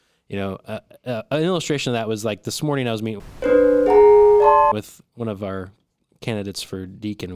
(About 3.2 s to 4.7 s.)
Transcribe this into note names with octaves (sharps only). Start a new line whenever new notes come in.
D4 B4 C5
G#4 F#5 G#5 A#5
D5 A5 C6